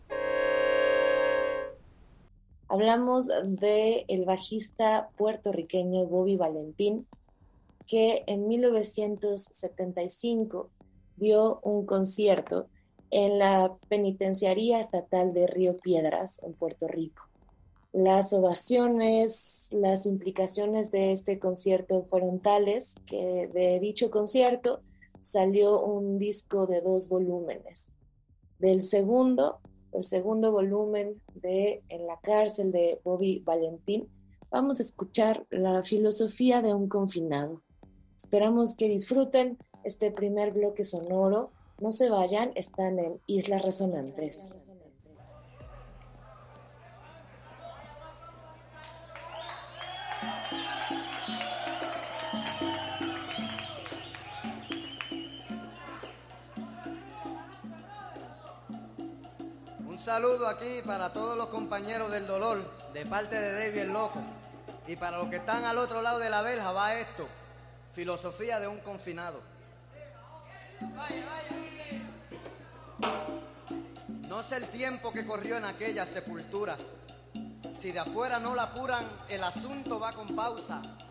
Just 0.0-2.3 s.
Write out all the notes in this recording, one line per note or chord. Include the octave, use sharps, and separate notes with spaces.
C#3 D#4 G#4 A#4 C5 C#5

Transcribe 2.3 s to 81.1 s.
Hablamos de bajista puertorriqueño Bobby Valentín, que en 1975 dio un concierto en la Penitenciaría Estatal de Río Piedras, en Puerto Rico. Las ovaciones, las implicaciones de este concierto fueron tales que de dicho concierto salió un disco de dos volúmenes. Del segundo, el segundo volumen de En la cárcel de Bobby Valentín, vamos a escuchar la filosofía de un confinado. Esperamos que disfruten este primer bloque sonoro. No se vayan, están en Islas Resonantes. Un saludo aquí para todos los compañeros del dolor de parte de David el Loco. Y para los que están al otro lado de la verja va esto, filosofía de un confinado. Vaya, vaya. No sé el tiempo que corrió en aquella sepultura. Si de afuera no la apuran, el asunto va con pausa.